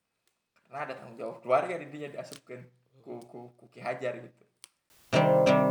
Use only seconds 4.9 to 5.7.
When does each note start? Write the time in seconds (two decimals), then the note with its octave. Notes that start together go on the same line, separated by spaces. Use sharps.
5.13 C3 D#3 G3 C4
5.46 C3 D#3 G3 C4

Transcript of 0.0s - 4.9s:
Karena ada tanggung jawab keluarga di dinya diasupkeun ku, ku, ku Ki Hajar gitu.